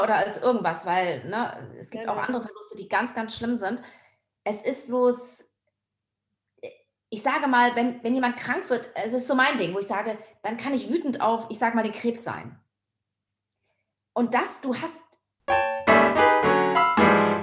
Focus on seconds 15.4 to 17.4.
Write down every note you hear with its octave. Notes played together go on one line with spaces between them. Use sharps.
C#5 G5 A5
G#1 D#2 G3 A3 C#4 E5
D#4 G4 G#4 B4
D3 F#3 C#4
F5 B5 E6
G#2 E3 F3 G3 G#3